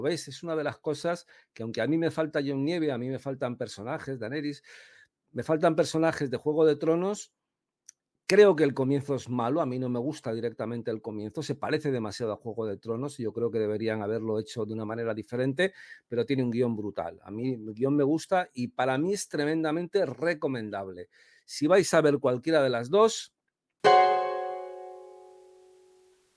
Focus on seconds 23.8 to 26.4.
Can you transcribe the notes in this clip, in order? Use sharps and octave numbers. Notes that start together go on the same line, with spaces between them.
F#4 G#4 C5 C#5 F#5